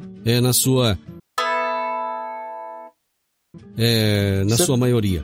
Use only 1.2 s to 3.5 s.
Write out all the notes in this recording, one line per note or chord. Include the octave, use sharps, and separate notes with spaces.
B3 E4 A4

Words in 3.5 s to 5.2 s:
eh, na Cê- sua maioria?